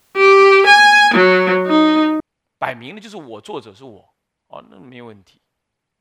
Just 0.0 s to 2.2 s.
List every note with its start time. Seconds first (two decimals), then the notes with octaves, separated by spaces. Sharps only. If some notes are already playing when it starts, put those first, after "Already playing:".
0.17 G4
0.67 G#5
1.14 F#3
1.67 D#4